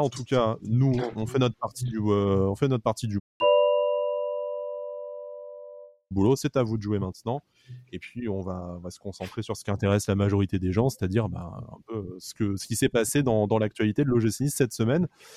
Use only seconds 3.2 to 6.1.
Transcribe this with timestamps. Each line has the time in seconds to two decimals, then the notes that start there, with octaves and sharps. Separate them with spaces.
3.40 B4 D5 B5 F7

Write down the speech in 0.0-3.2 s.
En tout cas, nous, on fait notre partie du, euh, on fait notre partie du